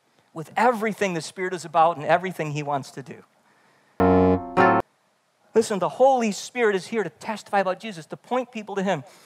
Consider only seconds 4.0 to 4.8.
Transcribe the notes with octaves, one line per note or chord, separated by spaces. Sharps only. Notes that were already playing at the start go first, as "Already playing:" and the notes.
Already playing: F#2 F#3 C4 F4 A4
A2 F#3 C4 F4 A4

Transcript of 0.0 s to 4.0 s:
with everything the Spirit is about and everything He wants to do.